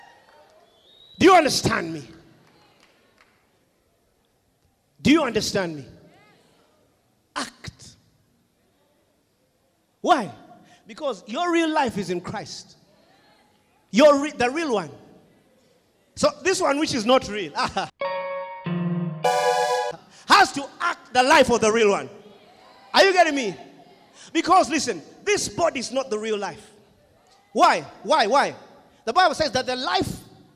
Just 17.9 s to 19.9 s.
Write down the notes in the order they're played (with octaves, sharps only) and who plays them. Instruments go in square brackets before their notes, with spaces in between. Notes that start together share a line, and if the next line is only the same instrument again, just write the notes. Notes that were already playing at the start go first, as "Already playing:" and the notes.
[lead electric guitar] C#5 A#5
D#3 F3
[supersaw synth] B4 G#5 [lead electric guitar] D5 [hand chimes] F#5